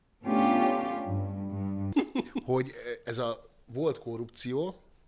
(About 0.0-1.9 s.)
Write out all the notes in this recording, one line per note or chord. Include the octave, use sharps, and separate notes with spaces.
A3 B3 C#4 D4 F4 G4
G2
G2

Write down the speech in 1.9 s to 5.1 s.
hogy ez a volt korrupció,